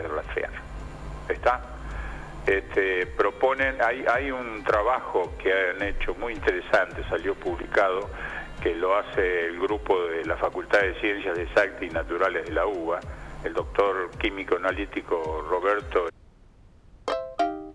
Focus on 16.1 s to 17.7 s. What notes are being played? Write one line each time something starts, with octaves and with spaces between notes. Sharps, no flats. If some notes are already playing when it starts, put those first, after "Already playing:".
C5 D5 E5
D#4 G4 F5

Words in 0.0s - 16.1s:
de rastrear. ¿Está? Este, proponen, hay, hay un trabajo que han hecho muy interesante, salió publicado, que lo hace el grupo de la Facultad de Ciencias Exactas y Naturales de la UBA, el doctor químico analítico Roberto